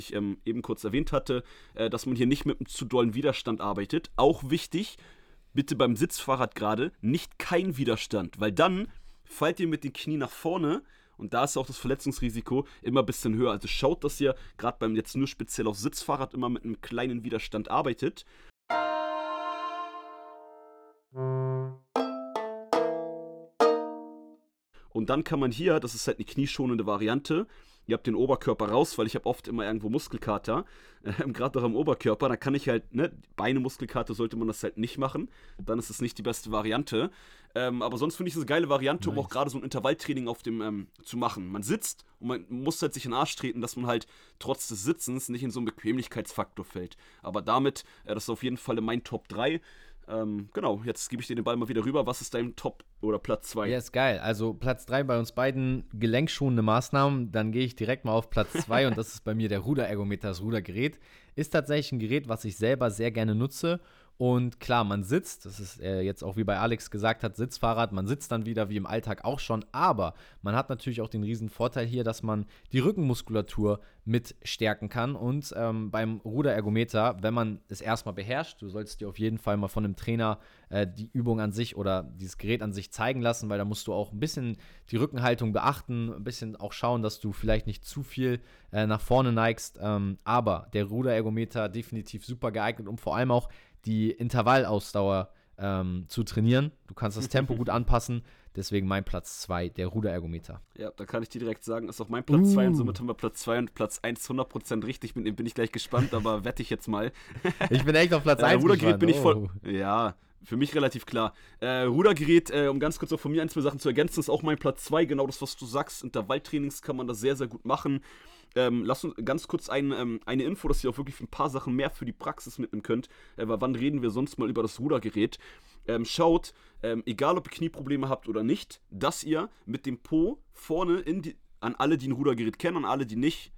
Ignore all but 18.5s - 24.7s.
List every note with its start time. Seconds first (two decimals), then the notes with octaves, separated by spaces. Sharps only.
18.70 D#4 F4 A4 F5 A#5
21.15 C3
21.96 C4 C#5 E5
22.36 A3
22.73 E3 F#3 A#3
23.60 A#3 D#4 D#5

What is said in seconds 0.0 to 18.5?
ich ähm, eben kurz erwähnt hatte, äh, dass man hier nicht mit einem zu dollen Widerstand arbeitet. Auch wichtig, bitte beim Sitzfahrrad gerade nicht kein Widerstand, weil dann fallt ihr mit den Knie nach vorne und da ist auch das Verletzungsrisiko immer ein bisschen höher. Also schaut, dass ihr gerade beim jetzt nur speziell auf Sitzfahrrad immer mit einem kleinen Widerstand arbeitet.